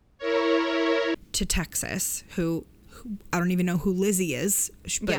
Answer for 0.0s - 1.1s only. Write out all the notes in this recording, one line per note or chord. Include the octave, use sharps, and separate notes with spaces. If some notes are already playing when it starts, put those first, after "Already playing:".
E4 A#4 C#5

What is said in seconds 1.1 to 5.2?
to Texas, who I don't even know who Lizzie is, but Yeah.